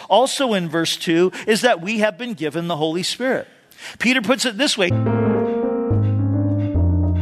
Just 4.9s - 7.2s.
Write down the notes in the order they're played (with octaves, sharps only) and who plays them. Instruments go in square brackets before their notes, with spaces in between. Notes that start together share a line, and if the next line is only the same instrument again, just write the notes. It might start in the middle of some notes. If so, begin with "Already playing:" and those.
Already playing: [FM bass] A2 [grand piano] C4
[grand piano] A#3
A3
G#3
A#3
C4
[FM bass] G#2
[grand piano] C#4
D4
[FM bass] F2 [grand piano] D#4
[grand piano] D4
D#4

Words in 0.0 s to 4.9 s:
also in verse 2, is that we have been given the Holy Spirit. Peter puts it this way.